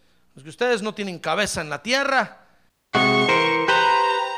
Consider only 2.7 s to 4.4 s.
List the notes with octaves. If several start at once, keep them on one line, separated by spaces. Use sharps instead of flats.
C3 G#3 F#4 C#6
E3 A#4 C5
G4 B4 C5 A#5